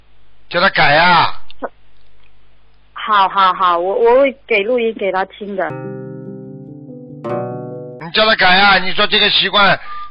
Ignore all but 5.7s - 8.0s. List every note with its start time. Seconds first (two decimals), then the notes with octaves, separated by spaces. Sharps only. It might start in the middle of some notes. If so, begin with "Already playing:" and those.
Already playing: C3 D#3
5.84 G3
6.05 D#3
6.26 G3
6.47 D3
6.68 D3
6.88 B3
7.09 D3
7.24 A#2
7.29 B2 F#3
7.51 D3
7.71 B3